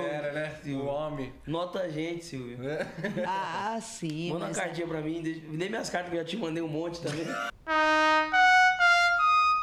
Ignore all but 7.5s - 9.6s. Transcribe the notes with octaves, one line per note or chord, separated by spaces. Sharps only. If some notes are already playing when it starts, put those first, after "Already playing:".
D#4
F#5
F5
D#6